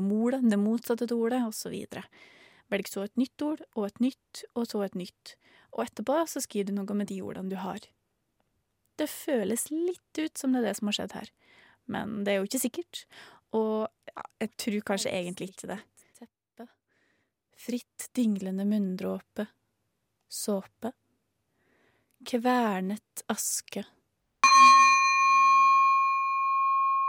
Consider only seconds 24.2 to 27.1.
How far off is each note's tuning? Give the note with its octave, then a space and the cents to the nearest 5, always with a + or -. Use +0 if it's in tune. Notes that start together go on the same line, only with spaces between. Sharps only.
C#6 -40